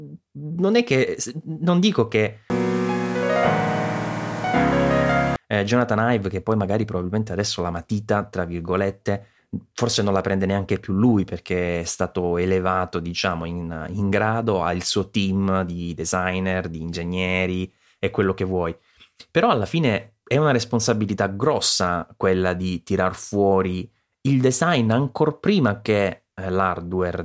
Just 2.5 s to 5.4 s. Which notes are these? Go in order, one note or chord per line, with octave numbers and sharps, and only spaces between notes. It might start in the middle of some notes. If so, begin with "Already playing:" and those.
Already playing: A#2 F#3 B3
G#5
B4
C#5
D#5
F5
A#1 G#2 D#3 G#3 F#5
F#5
C#2 C#3 F3 B3 F5
C#5
D#5
F5